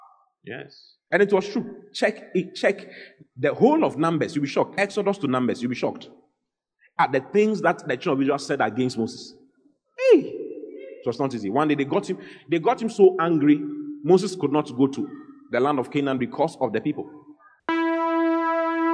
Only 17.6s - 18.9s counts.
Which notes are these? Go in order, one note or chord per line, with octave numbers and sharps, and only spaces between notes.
E4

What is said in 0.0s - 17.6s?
Yes. And it was true. Check it, check the whole of Numbers. You'll be shocked. Exodus to Numbers, you'll be shocked at the things that the children of Israel said against Moses. Hey, It was not easy. One day they got him, they got him so angry, Moses could not go to the land of Canaan because of the people.